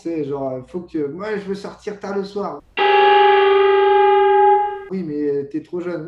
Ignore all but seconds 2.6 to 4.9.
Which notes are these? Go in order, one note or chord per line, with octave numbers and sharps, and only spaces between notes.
G4 G#4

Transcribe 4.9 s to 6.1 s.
Oui, mais tu es trop jeune.